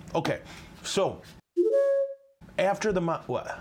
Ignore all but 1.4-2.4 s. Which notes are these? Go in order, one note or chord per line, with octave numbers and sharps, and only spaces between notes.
F4
A4
C#5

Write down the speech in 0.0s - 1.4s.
Okay, so